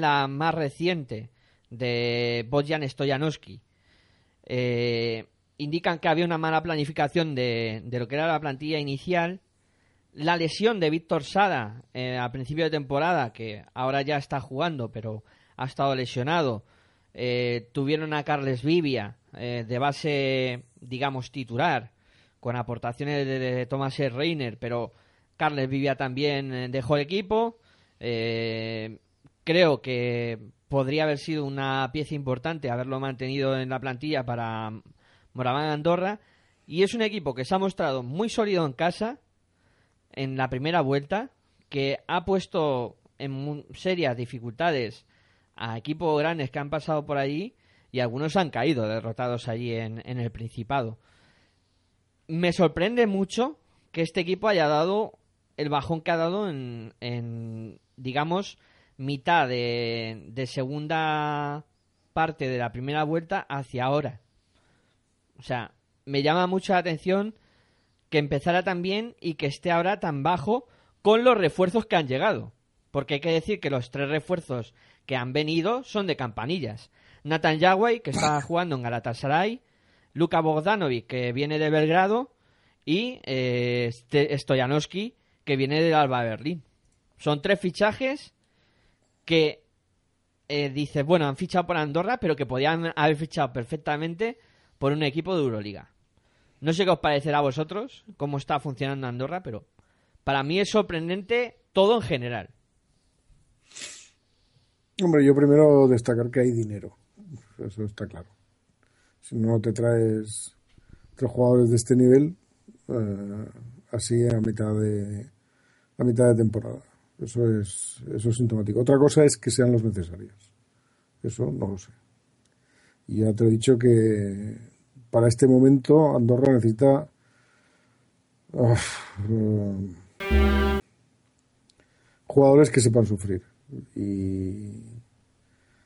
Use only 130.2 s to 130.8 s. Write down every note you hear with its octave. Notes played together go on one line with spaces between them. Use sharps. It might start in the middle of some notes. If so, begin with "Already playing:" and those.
Already playing: G3
C#2
C#2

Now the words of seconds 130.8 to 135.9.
jugadores que sepan sufrir. Y